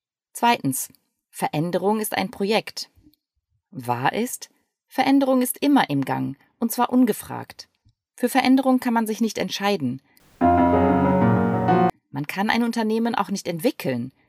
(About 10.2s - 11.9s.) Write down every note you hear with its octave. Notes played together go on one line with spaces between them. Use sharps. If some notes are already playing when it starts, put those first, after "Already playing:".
F2 F4
F2
F#3 G#4
C#3
F#3
A#2
A#2
F#3
F3 F#4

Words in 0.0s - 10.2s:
Zweitens. Veränderung ist ein Projekt. Wahr ist, Veränderung ist immer im Gang, und zwar ungefragt. Für Veränderung kann man sich nicht entscheiden.